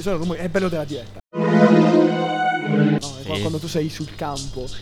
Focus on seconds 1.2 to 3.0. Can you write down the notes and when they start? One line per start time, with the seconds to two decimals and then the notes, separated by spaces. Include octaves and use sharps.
1.31 E3 G#3 A3 F4 B4 D#5
1.67 D#4 F4 C5
1.97 F#5
2.56 D3 D#3 G#3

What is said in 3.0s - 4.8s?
no? Sì. qua- Quando tu sei sul campo